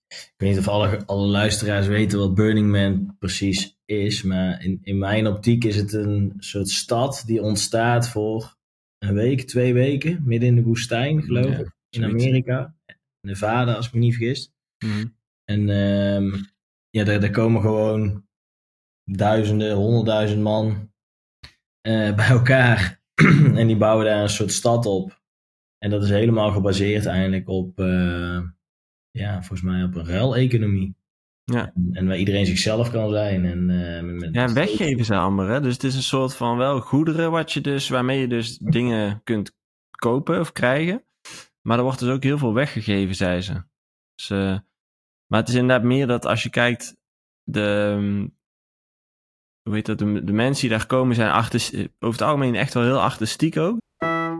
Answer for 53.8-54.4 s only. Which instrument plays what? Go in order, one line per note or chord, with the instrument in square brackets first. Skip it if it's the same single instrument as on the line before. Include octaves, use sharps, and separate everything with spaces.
[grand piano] E3 [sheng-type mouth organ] E5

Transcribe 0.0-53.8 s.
Ik weet niet of alle, alle luisteraars weten wat Burning Man precies is, maar in, in mijn optiek is het een soort stad die ontstaat voor een week, twee weken, midden in de woestijn, geloof Ja, ik, in. Amerika. Nevada, als ik me niet vergis. Mhm. En ehm, ja, daar, daar komen gewoon duizenden, honderdduizend man eh, bij elkaar. en die bouwen daar een soort stad op. En dat is helemaal gebaseerd eigenlijk op, eh, ja, volgens mij op een ruileconomie. Ja. En, en waar iedereen zichzelf kan zijn. En, eh, met, Ja, weggeven ze Amber, hè? Dus het is een soort van wel goederen wat je dus, waarmee je dus dingen kunt kopen of krijgen. Maar er wordt dus ook heel veel weggegeven, zei ze. Dus, eh, maar het is inderdaad meer dat als je kijkt, de, ehm, hoe heet dat, de, de mensen die daar komen zijn achter, over het algemeen echt wel heel artistiek ook.